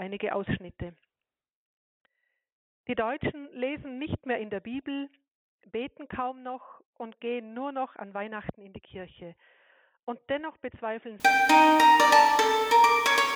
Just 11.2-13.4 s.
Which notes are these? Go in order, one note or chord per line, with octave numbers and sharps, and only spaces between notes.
G5
D#4
A#5
D5
A5
A4
A#4
D6
C#5
C#5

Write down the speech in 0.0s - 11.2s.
einige Ausschnitte. Die Deutschen lesen nicht mehr in der Bibel, beten kaum noch und gehen nur noch an Weihnachten in die Kirche. Und dennoch bezweifeln